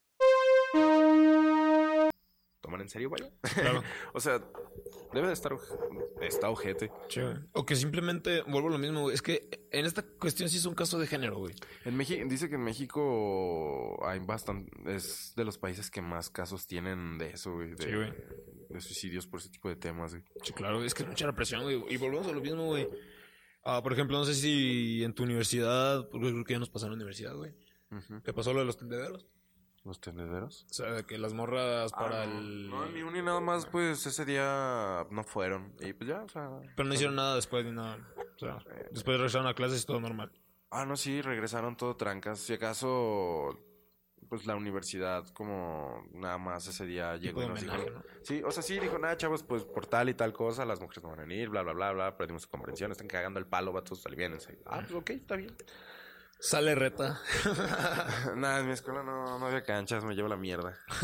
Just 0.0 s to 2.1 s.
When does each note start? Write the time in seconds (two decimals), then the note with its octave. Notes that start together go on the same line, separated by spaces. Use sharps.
0.20 C5
0.74 D#4